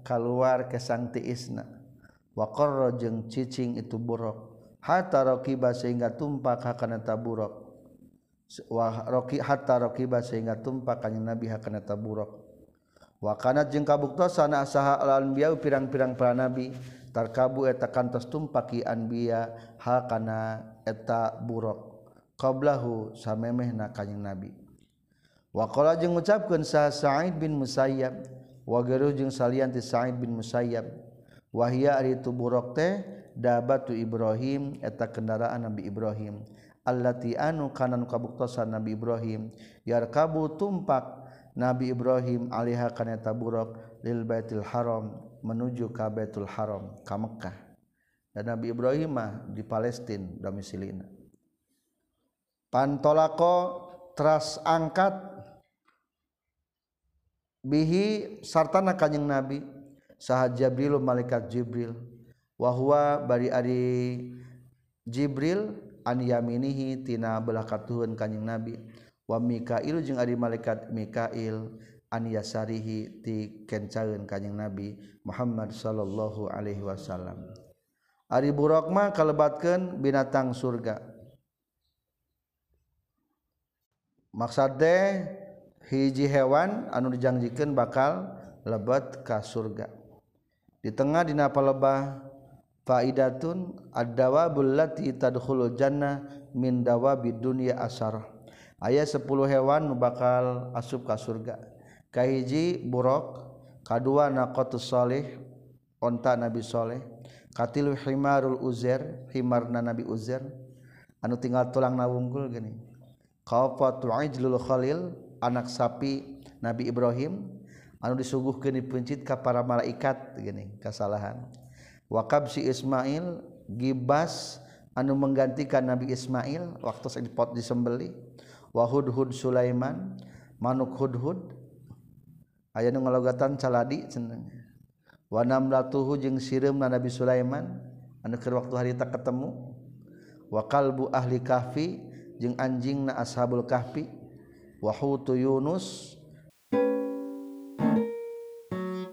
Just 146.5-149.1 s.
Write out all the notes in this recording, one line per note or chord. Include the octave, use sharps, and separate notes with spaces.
C#4 G4 B4
D2 D#3 A#3 C#4
A#4
F#3